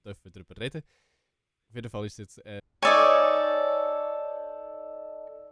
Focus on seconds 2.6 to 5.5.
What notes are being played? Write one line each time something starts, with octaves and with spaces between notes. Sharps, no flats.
D#4 A4 C#5 D5 G#5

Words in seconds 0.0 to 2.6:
dürfen darüber reden. Auf jeden Fall ist jetzt äh,